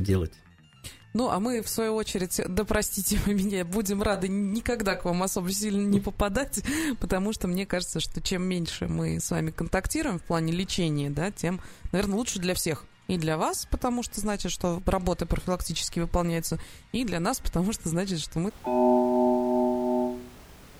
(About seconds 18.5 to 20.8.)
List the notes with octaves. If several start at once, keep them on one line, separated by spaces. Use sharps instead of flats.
B3 F#4 D#5 F#5 G5 A5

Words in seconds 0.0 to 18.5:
делать. Ну, а мы, в свою очередь, да простите вы меня, будем рады никогда к вам особо сильно не попадать, потому что мне кажется, что чем меньше мы с вами контактируем в плане лечения, да, тем, наверное, лучше для всех. И для вас, потому что значит, что работы профилактически выполняются, и для нас, потому что значит, что мы